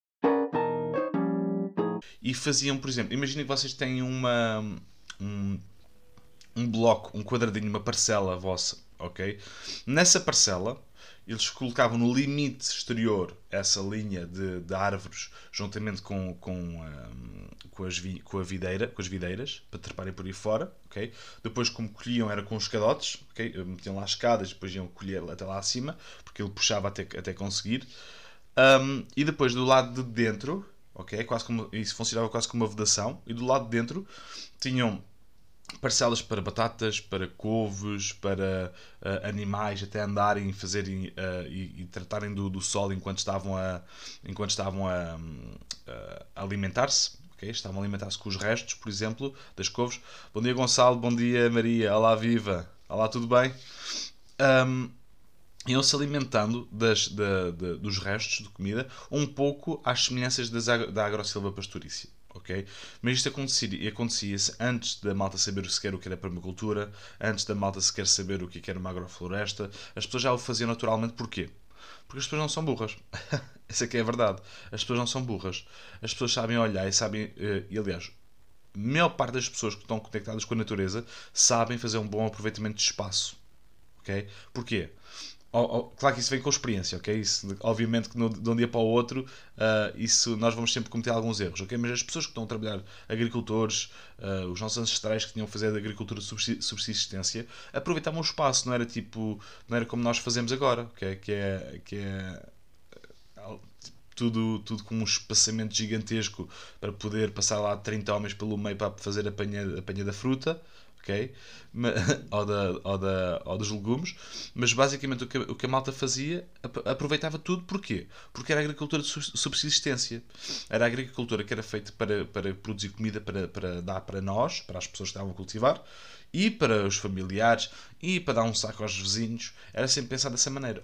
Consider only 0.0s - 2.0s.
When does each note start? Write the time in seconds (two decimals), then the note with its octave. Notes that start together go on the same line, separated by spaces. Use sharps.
0.24 C#4 G#4 A#4 B4 D5 F#5
0.53 E2 B2 D#4 A#4 A5
0.94 D#4 C5 C#5
1.14 F3 G3 A#3 C#4
1.77 A2 F3 D#4 G#4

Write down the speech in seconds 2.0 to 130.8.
E faziam, por exemplo, imaginem que vocês têm uma, um, um bloco, um quadradinho, uma parcela vossa, ok? Nessa parcela, eles colocavam no limite exterior essa linha de, de árvores juntamente com, com, um, com, as vi, com, a videira, com as videiras para treparem por aí fora. Okay? Depois, como colhiam, era com os escadotes, okay? metiam lá escadas e depois iam colher até lá acima porque ele puxava até, até conseguir. Um, e depois, do lado de dentro, okay? quase como, isso funcionava quase como uma vedação, e do lado de dentro tinham parcelas para batatas, para couves, para uh, animais até andarem fazerem uh, e, e, tratarem do, do sol enquanto estavam a enquanto estavam a, a alimentar-se. Okay? Estavam a alimentar-se com os restos, por exemplo, das couves. Bom dia Gonçalo, bom dia Maria, olá viva, olá tudo bem? Um, iam-se alimentando das, da, da, dos restos de comida um pouco às semelhanças das, da agrosilva pastorícia ok? Mas isto acontecia, acontecia antes da malta saber sequer o que era permacultura, antes da malta sequer saber o que era uma agrofloresta. As pessoas já o faziam naturalmente, porquê? Porque as pessoas não são burras. Essa aqui é a verdade. As pessoas não são burras. As pessoas sabem olhar e sabem. Eh, e aliás, a maior parte das pessoas que estão conectadas com a natureza sabem fazer um bom aproveitamento de espaço. Ok? Porquê? Claro que isso vem com experiência, ok? Isso, obviamente que no, de um dia para o outro uh, isso nós vamos sempre cometer alguns erros, ok? Mas as pessoas que estão a trabalhar, agricultores, uh, os nossos ancestrais que tinham a fazer agricultura de subsistência, aproveitavam o espaço, não era tipo, não era como nós fazemos agora, ok? Que é, que é tudo, tudo com um espaçamento gigantesco para poder passar lá 30 homens pelo meio para fazer a panha, a panha da fruta, ok? ou, da, ou, da, ou dos legumes, mas basicamente o que, o que a malta fazia, aproveitava tudo, porquê? Porque era agricultura de subsistência. Era agricultura que era feita para, para produzir comida para, para dar para nós, para as pessoas que estavam a cultivar, e para os familiares, e para dar um saco aos vizinhos. Era sempre pensado dessa maneira.